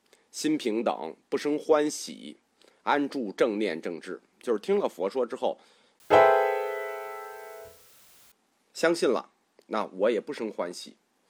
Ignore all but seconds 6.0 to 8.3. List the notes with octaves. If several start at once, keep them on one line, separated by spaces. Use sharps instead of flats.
G#4 A4 B4 C5 E5 G5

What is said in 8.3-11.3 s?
相信了，那我也不生欢喜。